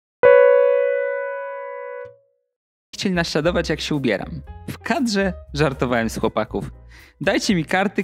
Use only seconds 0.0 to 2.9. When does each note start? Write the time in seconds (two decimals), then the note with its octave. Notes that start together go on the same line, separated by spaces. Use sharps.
0.23 B4 C#5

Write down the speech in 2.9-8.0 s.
chcieli naśladować, jak się ubieram. W kadrze żartowałem z chłopaków. Dajcie mi karty